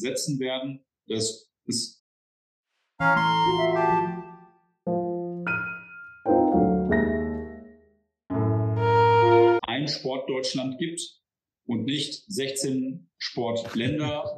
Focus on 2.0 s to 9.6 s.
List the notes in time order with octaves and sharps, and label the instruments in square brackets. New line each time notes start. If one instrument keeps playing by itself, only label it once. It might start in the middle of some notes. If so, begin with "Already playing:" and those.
[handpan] E3 [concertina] C#4 F5 [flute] A#5
[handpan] A3 [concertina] C6
[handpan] A3 F4 F#4
[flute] E5
[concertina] G4 [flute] A5
[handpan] F3
[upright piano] F3
F6 D#7
C4 D#4 F4 B4 C5 G5
D2 F#3 F5
D#2 G#3 E5 A#6
[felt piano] F#2 A2
[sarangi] A#4
[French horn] F4